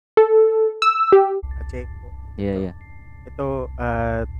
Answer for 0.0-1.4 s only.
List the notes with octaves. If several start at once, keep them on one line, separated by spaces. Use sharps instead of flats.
A4
E6
G4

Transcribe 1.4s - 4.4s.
acehku iya iya. Itu eh,